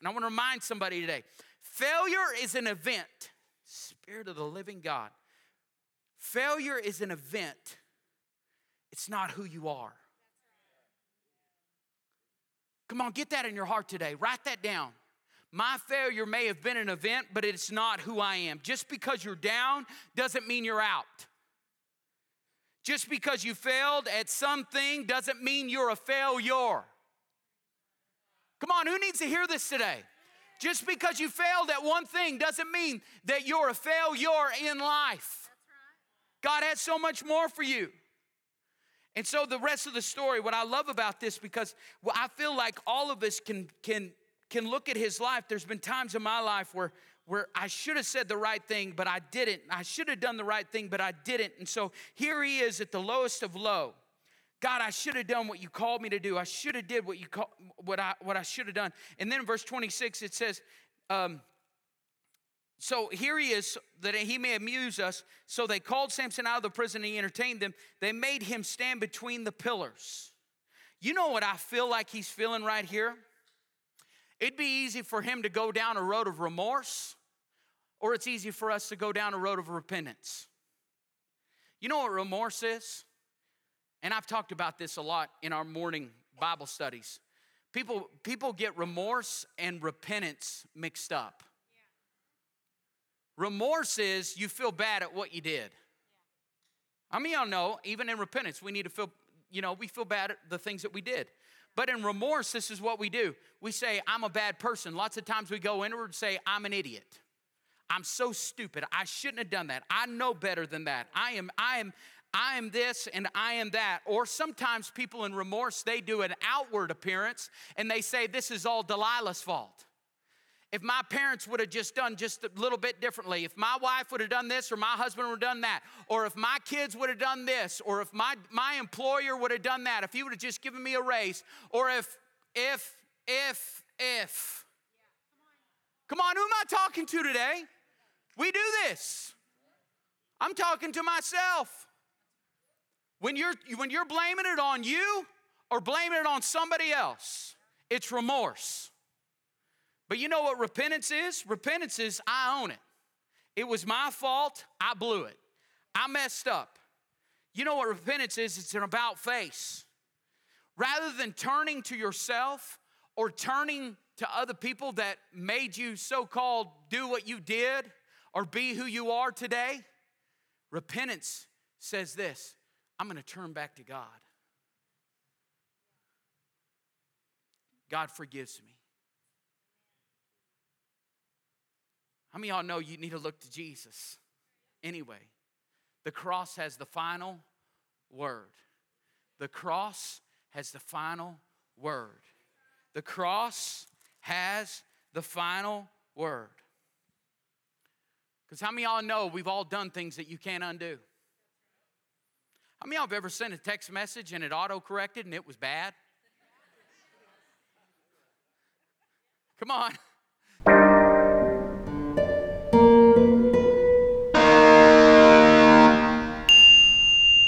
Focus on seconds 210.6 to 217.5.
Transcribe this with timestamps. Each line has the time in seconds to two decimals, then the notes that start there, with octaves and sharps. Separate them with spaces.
210.66 G3 D4 D#4 A#4 C5
211.87 D3
212.17 D5
212.73 A#3
213.16 B4
213.53 B4
214.35 A#3 D#4
216.49 F7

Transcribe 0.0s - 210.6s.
And I want to remind somebody today failure is an event. Spirit of the living God. Failure is an event it's not who you are. Come on, get that in your heart today. Write that down. My failure may have been an event, but it's not who I am. Just because you're down doesn't mean you're out. Just because you failed at something doesn't mean you're a failure. Come on, who needs to hear this today? Just because you failed at one thing doesn't mean that you're a failure in life. God has so much more for you. And so the rest of the story, what I love about this, because I feel like all of us can, can, can look at his life. There's been times in my life where, where I should have said the right thing, but I didn't. I should have done the right thing, but I didn't. And so here he is at the lowest of low. God, I should have done what you called me to do. I should have did what you call, what I what I should have done. And then in verse 26 it says, um, so here he is, that he may amuse us. So they called Samson out of the prison and he entertained them. They made him stand between the pillars. You know what I feel like he's feeling right here? It'd be easy for him to go down a road of remorse, or it's easy for us to go down a road of repentance. You know what remorse is? And I've talked about this a lot in our morning Bible studies. People, people get remorse and repentance mixed up. Remorse is you feel bad at what you did. I mean, y'all know, even in repentance, we need to feel, you know, we feel bad at the things that we did. But in remorse, this is what we do. We say, I'm a bad person. Lots of times we go inward and say, I'm an idiot. I'm so stupid. I shouldn't have done that. I know better than that. I am, I am, I am this and I am that. Or sometimes people in remorse, they do an outward appearance and they say, This is all Delilah's fault if my parents would have just done just a little bit differently, if my wife would have done this or my husband would have done that, or if my kids would have done this, or if my, my employer would have done that, if he would have just given me a raise, or if, if, if, if. Come on, who am I talking to today? We do this. I'm talking to myself. When you're, when you're blaming it on you or blaming it on somebody else, it's remorse. But you know what repentance is? Repentance is I own it. It was my fault. I blew it. I messed up. You know what repentance is? It's an about face. Rather than turning to yourself or turning to other people that made you so called do what you did or be who you are today, repentance says this I'm gonna turn back to God. God forgives me. How many y'all know you need to look to Jesus? Anyway, the cross has the final word. The cross has the final word. The cross has the final word. Because how many y'all know we've all done things that you can't undo? How many y'all have ever sent a text message and it auto corrected and it was bad? Come on.